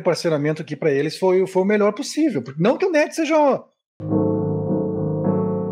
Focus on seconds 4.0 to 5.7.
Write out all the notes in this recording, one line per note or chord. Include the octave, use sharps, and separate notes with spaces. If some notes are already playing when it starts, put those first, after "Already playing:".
Already playing: G#1
G#2 F#3 A3
G#1
G#2 F#3 A3
G#1
G#2 F#3 A3